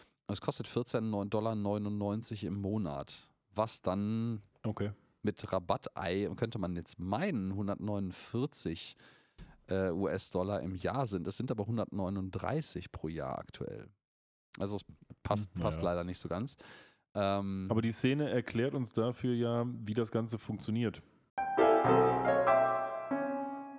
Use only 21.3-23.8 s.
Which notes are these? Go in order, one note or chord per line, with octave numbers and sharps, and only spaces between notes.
G5
E4 G4 A4 D5 F5 G#5
B1 C4 G#4 A4
C#5 D#5 F5
E5 G5 C6 D6 E6
C#4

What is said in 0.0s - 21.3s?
Es kostet 14,99 Dollar im Monat. Was dann okay mit Rabattei könnte man jetzt meinen, 149 äh, US-Dollar im Jahr sind. Es sind aber 139 pro Jahr aktuell. Also es passt, hm, passt ja. leider nicht so ganz. Ähm, aber die Szene erklärt uns dafür ja, wie das Ganze funktioniert.